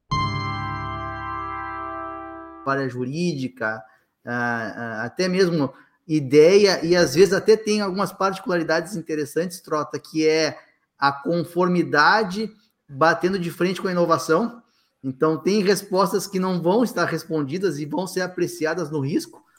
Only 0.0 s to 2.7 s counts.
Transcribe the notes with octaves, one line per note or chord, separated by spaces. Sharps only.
C#2 G#2 D3 E4 G4 C6